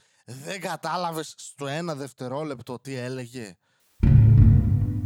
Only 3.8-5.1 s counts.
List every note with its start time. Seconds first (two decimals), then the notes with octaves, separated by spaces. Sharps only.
4.03 A2 C#3
4.37 G2 B3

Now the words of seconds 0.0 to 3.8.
δεν κατάλαβες στο ένα δευτερόλεπτο τι έλεγε.